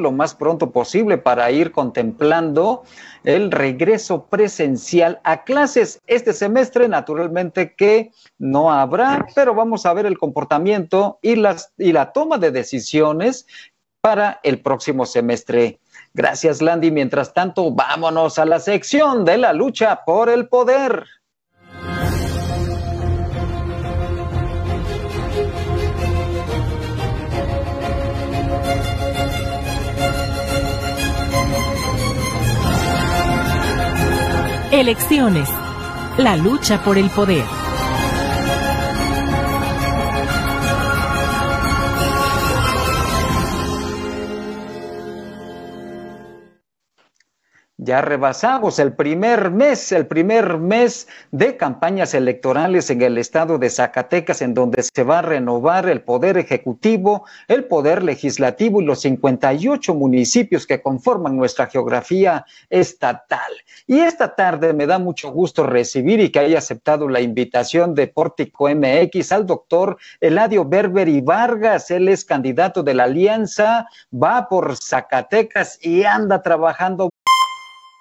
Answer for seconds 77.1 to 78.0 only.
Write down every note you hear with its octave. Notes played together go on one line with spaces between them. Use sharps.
C6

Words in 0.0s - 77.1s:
lo más pronto posible para ir contemplando el regreso presencial a clases este semestre. Naturalmente que no habrá, pero vamos a ver el comportamiento y, las, y la toma de decisiones para el próximo semestre. Gracias, Landy. Mientras tanto, vámonos a la sección de la lucha por el poder. Elecciones. La lucha por el poder. Ya rebasamos el primer mes, el primer mes de campañas electorales en el estado de Zacatecas, en donde se va a renovar el poder ejecutivo, el poder legislativo y los 58 municipios que conforman nuestra geografía estatal. Y esta tarde me da mucho gusto recibir y que haya aceptado la invitación de Pórtico MX al doctor Eladio Berber y Vargas. Él es candidato de la Alianza, va por Zacatecas y anda trabajando